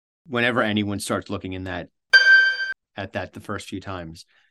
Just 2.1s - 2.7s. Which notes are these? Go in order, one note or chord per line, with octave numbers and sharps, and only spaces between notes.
G6